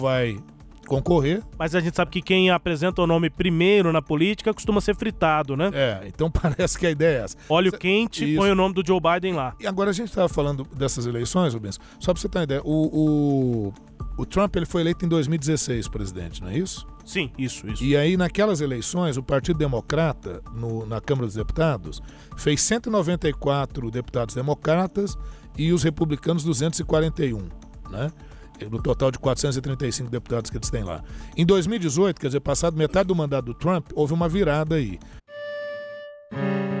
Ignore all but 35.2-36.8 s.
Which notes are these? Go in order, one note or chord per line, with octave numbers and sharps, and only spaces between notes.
D5
C#3 G3